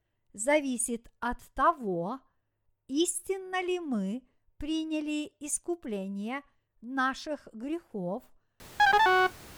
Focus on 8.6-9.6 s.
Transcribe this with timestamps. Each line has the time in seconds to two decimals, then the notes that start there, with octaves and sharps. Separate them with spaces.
8.80 G#5
8.86 G5
8.93 G#4
8.99 A5
9.06 F#4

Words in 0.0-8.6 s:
зависит от того, истинно ли мы приняли искупление наших грехов,